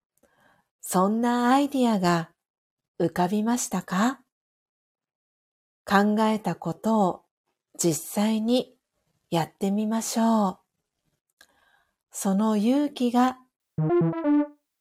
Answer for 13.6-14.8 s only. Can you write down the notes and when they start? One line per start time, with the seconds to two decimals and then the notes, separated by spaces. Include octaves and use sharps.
13.78 D#3
13.89 F4
14.01 E3
14.13 E4
14.24 D4